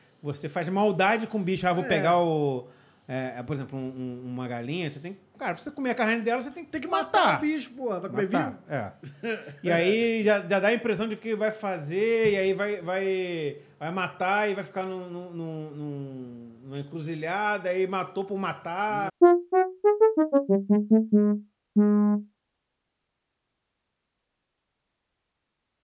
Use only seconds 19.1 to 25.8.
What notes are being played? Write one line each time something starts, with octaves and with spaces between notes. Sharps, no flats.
F4
F#4
G#4
A4
D#4
C#4
G3
G#3
A3
G#3
G#3